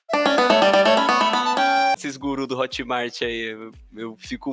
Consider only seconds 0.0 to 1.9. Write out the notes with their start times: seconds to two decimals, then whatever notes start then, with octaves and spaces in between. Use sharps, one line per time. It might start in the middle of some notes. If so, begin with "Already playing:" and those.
0.09 E5
0.13 D4 D5
0.26 C#4 D5
0.38 B3 B4
0.50 A3 C#5
0.62 G3 D5
0.73 G3 D5
0.85 A3 C#5
0.97 C#4 B5
1.09 B3 C#6
1.20 A3 B5
1.32 B3 B5
1.45 A5
1.57 C#4 G5